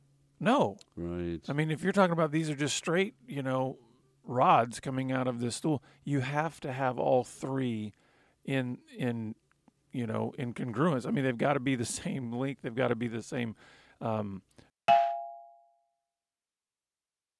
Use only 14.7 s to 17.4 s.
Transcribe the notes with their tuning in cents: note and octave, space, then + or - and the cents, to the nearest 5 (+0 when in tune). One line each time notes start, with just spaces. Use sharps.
F5 -30 G#5 -35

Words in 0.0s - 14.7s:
No. Right. I mean, if you're talking about these are just straight, you know, rods coming out of this stool, you have to have all three in in you know in congruence. I mean, they've got to be the same length. They've got to be the same, um,